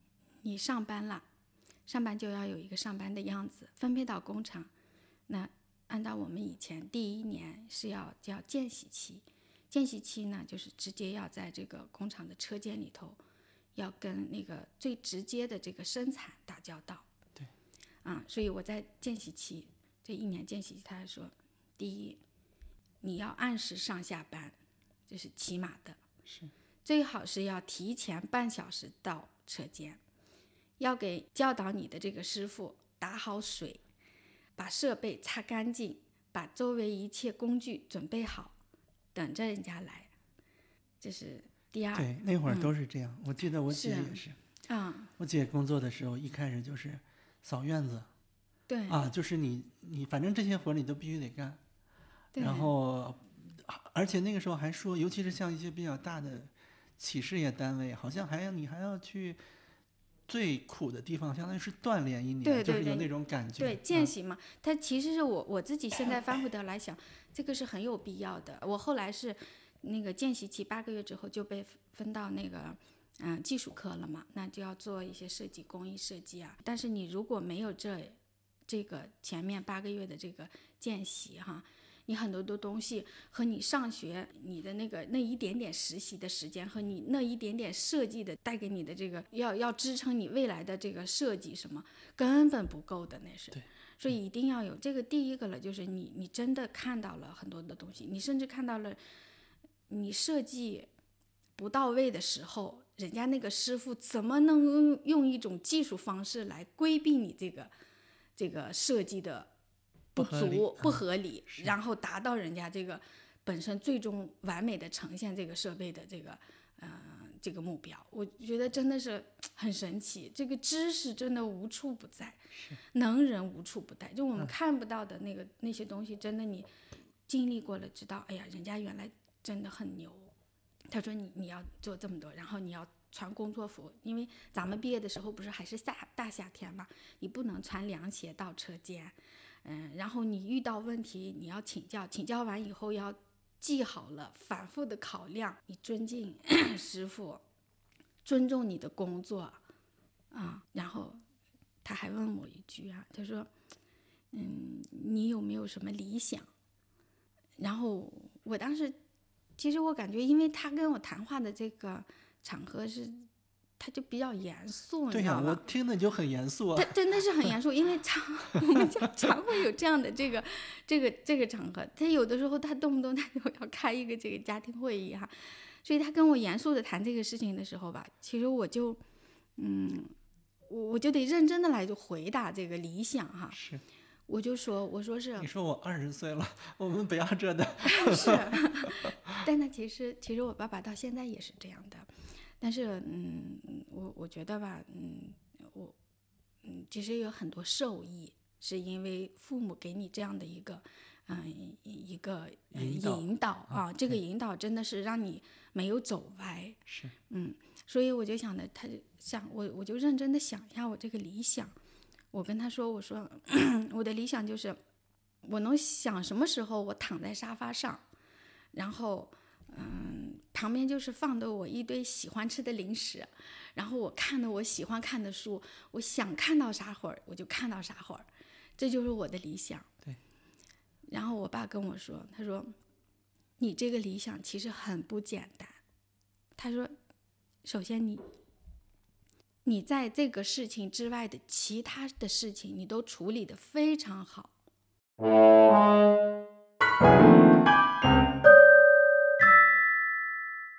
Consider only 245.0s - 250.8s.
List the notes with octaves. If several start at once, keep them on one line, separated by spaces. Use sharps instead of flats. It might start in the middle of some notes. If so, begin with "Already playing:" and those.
A2
G#3
B5 C#6 F6 F#6 B6
C2 F#2 B3 E4 G#4 G#5
D3 D#3 F3 A3 A#3 C4
G#5 B5 D6 G6 G#6 F#7
C#2 C4 F7
C#5 D5 D#6 G6
E6 A6 B6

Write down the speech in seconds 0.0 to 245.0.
：“你上班了，上班就要有一个上班的样子。分配到工厂，那按照我们以前第一年是要叫见习期，见习期呢就是直接要在这个工厂的车间里头。”要跟那个最直接的这个生产打交道，对，啊，所以我在见习期这一年见习期，他说，第一，你要按时上下班，这是起码的，是，最好是要提前半小时到车间，要给教导你的这个师傅打好水，把设备擦干净，把周围一切工具准备好，等着人家来，这是。对，那会儿都是这样。我记得我姐也是啊。我姐工作的时候，一开始就是扫院子，对啊，就是你你反正这些活你都必须得干。然后，而且那个时候还说，尤其是像一些比较大的企事业单位，好像还要你还要去最苦的地方，相当于是锻炼一年，就是有那种感觉。对，见习嘛，它其实是我我自己现在翻回头来想，这个是很有必要的。我后来是。那个见习期八个月之后就被分到那个嗯技术科了嘛，那就要做一些设计、工艺设计啊。但是你如果没有这这个前面八个月的这个见习哈，你很多的东西和你上学你的那个那一点点实习的时间和你那一点点设计的带给你的这个要要支撑你未来的这个设计什么根本不够的那是。对。所以一定要有这个第一个了，就是你你真的看到了很多的东西，你甚至看到了。你设计不到位的时候，人家那个师傅怎么能用一种技术方式来规避你这个这个设计的不足不合理，然后达到人家这个本身最终完美的呈现这个设备的这个嗯这个目标？我觉得真的是很神奇，这个知识真的无处不在，能人无处不在。就我们看不到的那个那些东西，真的你经历过了，知道，哎呀，人家原来。真的很牛，他说你你要做这么多，然后你要穿工作服，因为咱们毕业的时候不是还是夏大夏天嘛，你不能穿凉鞋到车间，嗯，然后你遇到问题你要请教，请教完以后要记好了，反复的考量，你尊敬师傅，尊重你的工作，啊，然后他还问我一句啊，他说，嗯，你有没有什么理想？然后我当时。其实我感觉，因为他跟我谈话的这个场合是，他就比较严肃，你知道吧？我听的就很严肃啊。真的是很严肃，因为常我们家 常会有这样的这个这个这个场合，他有的时候他动不动他就要开一个这个家庭会议哈，所以他跟我严肃的谈这个事情的时候吧，其实我就嗯，我我就得认真的来就回答这个理想哈。是。我就说，我说是，你说我二十岁了，我们不要这的。是，但那其实其实我爸爸到现在也是这样的，但是嗯，我我觉得吧，嗯，我嗯，其实有很多受益，是因为父母给你这样的一个嗯一个引导啊，这个引导真的是让你没有走歪。是，嗯，所以我就想的，他就想我，我就认真的想一下我这个理想。我跟他说：“我说，我的理想就是，我能想什么时候我躺在沙发上，然后，嗯，旁边就是放的我一堆喜欢吃的零食，然后我看的我喜欢看的书，我想看到啥会儿我就看到啥会儿，这就是我的理想。对，然后我爸跟我说，他说你这个理想其实很不简单。他说，首先你你在这个事情之外的其他的事情，你都处理的非常好，